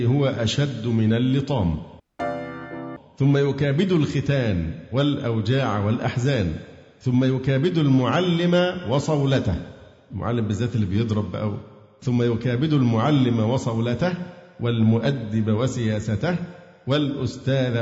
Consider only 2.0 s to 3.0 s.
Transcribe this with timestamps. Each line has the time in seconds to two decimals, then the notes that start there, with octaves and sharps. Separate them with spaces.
2.19 E2 C3 E3 D5 F5
2.71 C3 E3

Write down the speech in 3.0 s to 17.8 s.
ثم يكابد الختان والأوجاع والأحزان. ثم يكابد المعلم وصولته. المعلم بالذات اللي بيضرب بقى ثم يكابد المعلم وصولته والمؤدب وسياسته والأستاذ